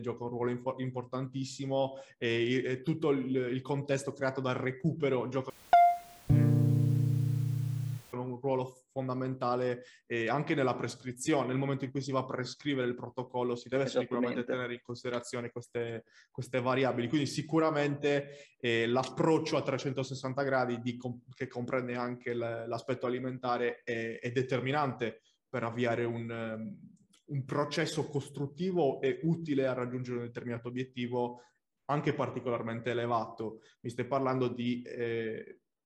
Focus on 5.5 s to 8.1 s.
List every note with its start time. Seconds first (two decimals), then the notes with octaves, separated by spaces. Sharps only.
5.73 F5
6.30 A#2 D3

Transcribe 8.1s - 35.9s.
un ruolo fondamentale eh, anche nella prescrizione. Nel momento in cui si va a prescrivere il protocollo si deve sicuramente tenere in considerazione queste, queste variabili. Quindi sicuramente eh, l'approccio a 360 gradi di, che comprende anche l'aspetto alimentare è, è determinante per avviare un, un processo costruttivo e utile a raggiungere un determinato obiettivo anche particolarmente elevato. Mi stai parlando di eh,